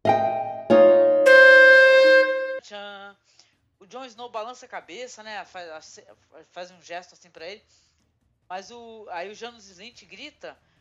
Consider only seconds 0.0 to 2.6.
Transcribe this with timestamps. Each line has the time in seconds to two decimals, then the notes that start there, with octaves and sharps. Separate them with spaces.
0.05 D#5 F5 G5
0.70 D#4 F4 C#5
1.26 C5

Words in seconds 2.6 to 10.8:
tchan. O Jon Snow balança a cabeça, né? Faz, faz um gesto assim para ele. Mas o, aí o Janus Slint grita,